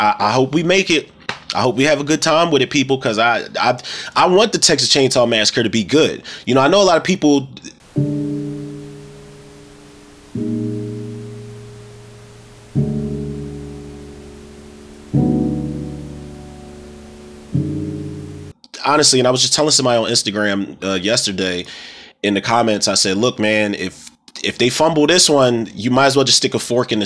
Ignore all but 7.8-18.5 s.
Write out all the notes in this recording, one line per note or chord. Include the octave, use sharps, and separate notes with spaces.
D3 G#3 D4
A#2 G#3 D#4
D2 D3 G#3 D4
D2 D3 F#3 B3 D#4
F#2 D3 G#3 D#4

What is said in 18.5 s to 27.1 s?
honestly, and I was just telling somebody on Instagram uh, yesterday in the comments. I said, look, man, if if they fumble this one, you might as well just stick a fork in the